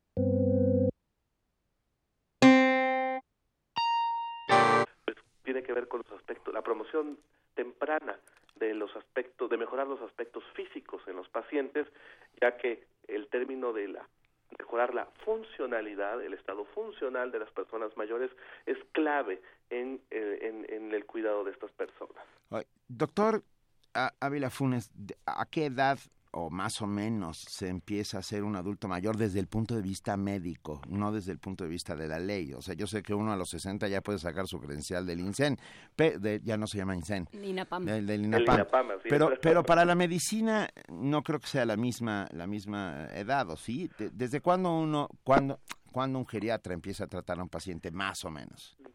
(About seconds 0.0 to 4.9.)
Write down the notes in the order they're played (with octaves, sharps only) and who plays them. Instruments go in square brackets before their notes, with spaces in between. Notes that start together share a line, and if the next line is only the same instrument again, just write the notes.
[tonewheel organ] G2 B3 C4
[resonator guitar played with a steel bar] C4
[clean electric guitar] A#5
[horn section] A#2 D3 G4 [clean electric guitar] A4 C#5 G5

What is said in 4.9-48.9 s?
pues tiene que ver con los aspectos, la promoción temprana de los aspectos, de mejorar los aspectos físicos en los pacientes, ya que el término de la mejorar la funcionalidad, el estado funcional de las personas mayores es clave en, eh, en, el cuidado de estas personas. Doctor Ávila Funes, ¿a qué edad o más o menos se empieza a ser un adulto mayor desde el punto de vista médico, no desde el punto de vista de la ley. O sea, yo sé que uno a los 60 ya puede sacar su credencial del INSEN, ya no se llama INSEN. INAPAM. Del, INAPAM. pero, pero para la medicina no creo que sea la misma, la misma edad, ¿o sí? ¿Desde cuándo uno, cuándo, cuándo un geriatra empieza a tratar a un paciente más o menos?